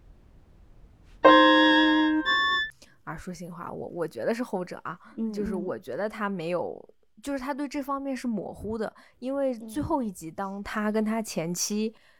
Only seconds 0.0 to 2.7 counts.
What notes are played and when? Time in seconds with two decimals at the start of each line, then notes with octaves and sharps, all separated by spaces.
1.25 D#4 C5 A#5 G#6
2.26 C#6 A6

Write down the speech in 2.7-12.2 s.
啊。说心里话，我我觉得是后者啊，就是我觉得他没有，就是他对这方面是模糊的，因为最后一集，当他跟他前妻